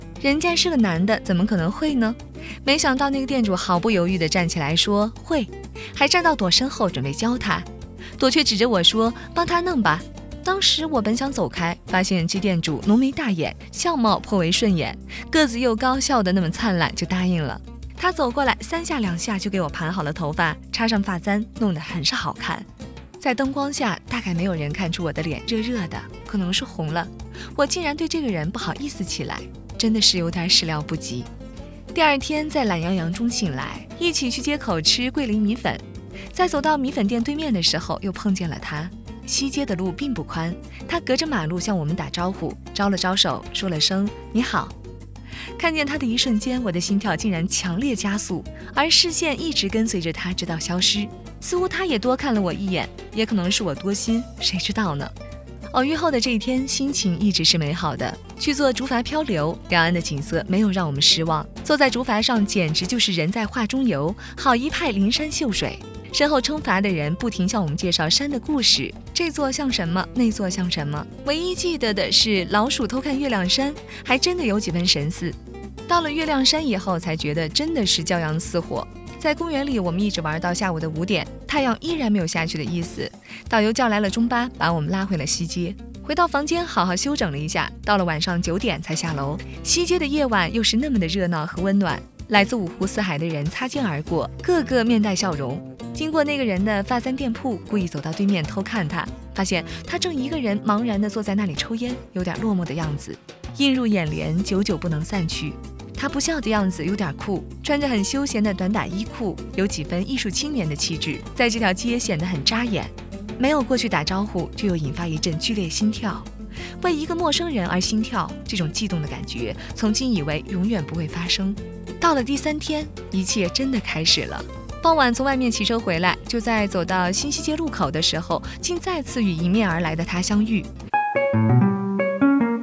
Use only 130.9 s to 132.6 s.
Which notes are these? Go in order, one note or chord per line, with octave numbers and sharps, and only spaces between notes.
G#5
C#5
A2
B2
G3
C#5
C#4
A#3